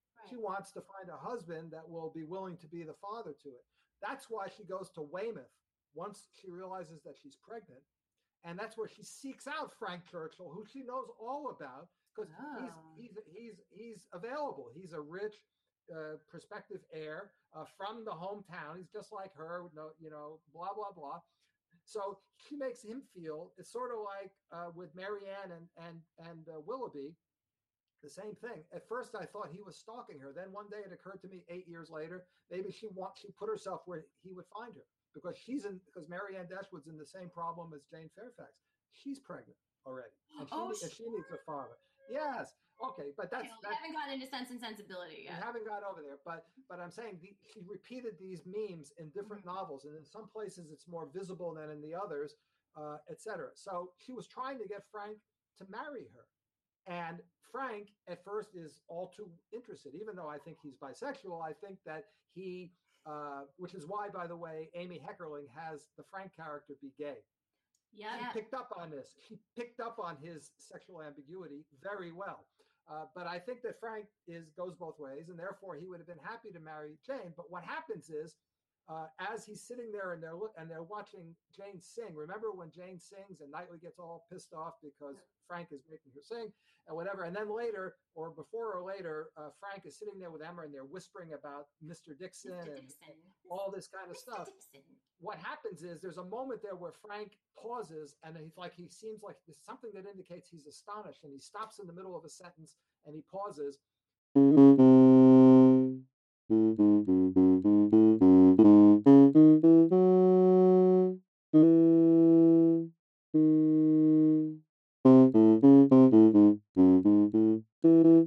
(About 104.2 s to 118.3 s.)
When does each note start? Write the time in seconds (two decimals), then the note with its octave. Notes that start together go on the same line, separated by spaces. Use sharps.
104.36 C#3
104.52 D#3
104.57 C#3
104.78 C3
106.50 A2
106.78 G#2
107.07 F#2
107.36 F#2
107.65 G#2
107.92 A2
108.21 F#2
108.58 A2
108.64 G#2
109.06 C#3
109.35 D#3
109.63 E3
109.92 F#3
111.54 D#3
111.63 E3
113.35 D#3
115.05 C3
115.34 A2
115.63 C#3
115.91 C3
116.12 A2
116.34 G#2
116.77 F#2
117.05 G#2
117.34 A2
117.84 E3
118.04 E3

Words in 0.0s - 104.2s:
Right. She wants to find a husband that will be willing to be the father to it. That's why she goes to Weymouth once she realizes that she's pregnant. And that's where she seeks out Frank Churchill, who she knows all about, because he's ah. he's he's he's available. He's a rich uh, prospective heir uh, from the hometown. He's just like her, no, you know, blah blah blah. So she makes him feel it's sort of like uh, with Marianne and and and uh, Willoughby, the same thing. At first, I thought he was stalking her. Then one day, it occurred to me eight years later, maybe she want she put herself where he would find her because she's in because Marianne Dashwood's in the same problem as Jane Fairfax. She's pregnant already, and she, oh, and she needs a father. Yes. Okay, but that's, you know, we haven't gotten into Sense and Sensibility yet. We haven't got over there, but but I'm saying the, he repeated these memes in different mm-hmm. novels, and in some places it's more visible than in the others, uh, etc. So she was trying to get Frank to marry her, and Frank at first is all too interested, even though I think he's bisexual. I think that he, uh, which is why, by the way, Amy Heckerling has the Frank character be gay yeah. She picked up on this. She picked up on his sexual ambiguity very well. Uh, but I think that Frank is goes both ways, and therefore he would have been happy to marry Jane. But what happens is, uh, as he's sitting there and they're and they're watching Jane sing. Remember when Jane sings and Knightley gets all pissed off because Frank is making her sing and whatever. And then later, or before or later, uh, Frank is sitting there with Emma and they're whispering about Mr. Dixon, Mr. and all this kind of Mr. stuff. Dixon. What happens is there's a moment there where Frank pauses and he's like he seems like there's something that indicates he's astonished and he stops in the middle of a sentence and he pauses